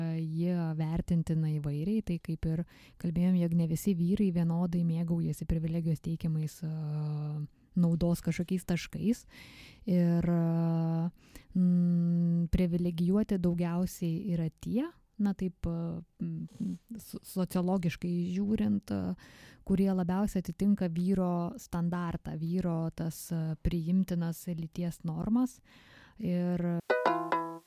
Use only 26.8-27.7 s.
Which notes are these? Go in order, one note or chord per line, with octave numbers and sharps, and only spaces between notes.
B4 D#5
E3 F4
E3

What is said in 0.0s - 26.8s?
jie vertintina įvairiai. Tai kaip ir kalbėjom, jog ne visi vyrai vienodai mėgaujasi privilegijos teikiamais naudos kažkokiais taškais. Ir mm, privilegijuoti daugiausiai yra tie, na taip sociologiškai žiūrint, kurie labiausiai atitinka vyro standartą, vyro tas priimtinas lyties normas. Ir